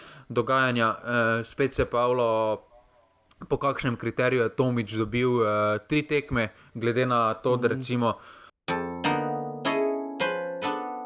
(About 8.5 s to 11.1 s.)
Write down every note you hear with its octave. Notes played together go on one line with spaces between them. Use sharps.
F2 A4
D3 A#3 B3 D#4 F#5
C#4 E4 G#4 A4 C#5 D#5
F3 C#4 B4 C5
B3 D4 A4 B4